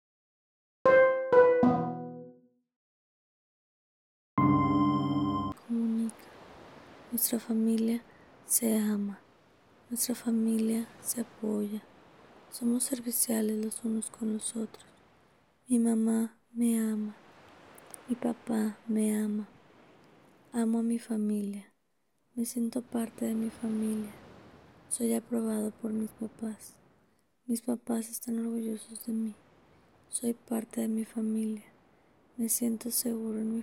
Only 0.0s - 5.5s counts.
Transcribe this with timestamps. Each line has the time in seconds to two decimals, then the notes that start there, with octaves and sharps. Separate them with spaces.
0.86 C5
1.33 B4
1.63 B3
4.38 C#2 G2 C#3 C6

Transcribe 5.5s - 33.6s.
comunica. Nuestra familia se ama. Nuestra familia se apoya. Somos serviciales los unos con los otros. Mi mamá me ama. Mi papá me ama. Amo a mi familia. Me siento parte de mi familia. Soy aprobado por mis papás. Mis papás están orgullosos de mí. Soy parte de mi familia. Me siento seguro en mi